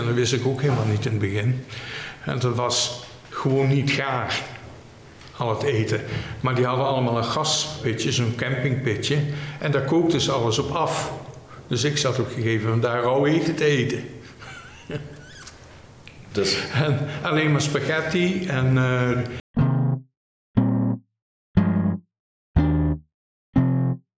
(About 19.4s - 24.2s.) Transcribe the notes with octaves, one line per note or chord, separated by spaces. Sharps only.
C3 D#3 A#3
A#2 G3 C4
G2 F3 G#3
D#2 D#3 A#3 D4
C3 F3 C4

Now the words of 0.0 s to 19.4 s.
En dat wist ik ook helemaal niet in het begin. En dat was gewoon niet gaar, al het eten. Maar die hadden allemaal een gaspitje, zo'n campingpitje. En daar kookten ze alles op af. Dus ik zat op een gegeven moment daar rauw eten te eten. Dus. En alleen maar spaghetti en uh,